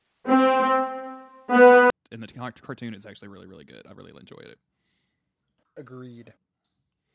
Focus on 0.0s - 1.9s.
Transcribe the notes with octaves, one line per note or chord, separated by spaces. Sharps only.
C4
B3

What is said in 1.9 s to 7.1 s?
in the car- cartoon is actually really really good. I really enjoyed it. Agreed.